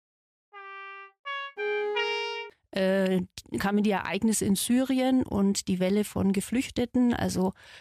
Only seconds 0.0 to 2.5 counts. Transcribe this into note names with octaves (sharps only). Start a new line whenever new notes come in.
G4
C#5
G#4 G5
A#4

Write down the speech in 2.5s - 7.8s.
äh, kamen die Ereignisse in Syrien und die Welle von Geflüchteten. Also